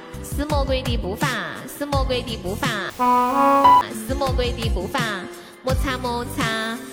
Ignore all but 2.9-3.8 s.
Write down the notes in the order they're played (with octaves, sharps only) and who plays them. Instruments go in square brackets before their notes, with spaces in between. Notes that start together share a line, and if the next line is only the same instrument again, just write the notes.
[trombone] B3
C#4
[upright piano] B5